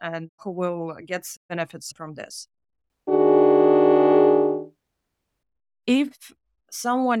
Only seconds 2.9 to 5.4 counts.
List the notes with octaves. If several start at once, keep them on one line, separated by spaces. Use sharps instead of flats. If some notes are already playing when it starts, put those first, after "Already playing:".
D#3 D4 F#4 G#4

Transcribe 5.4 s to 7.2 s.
If someone